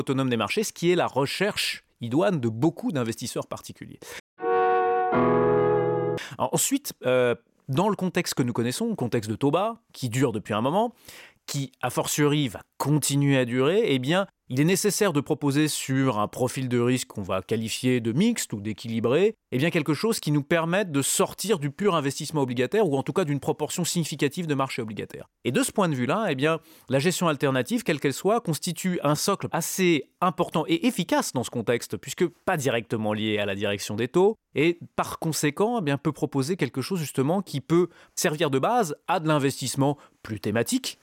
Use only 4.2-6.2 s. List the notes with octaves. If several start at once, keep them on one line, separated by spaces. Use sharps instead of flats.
F#4 A#4
B2 E3 F4 G#4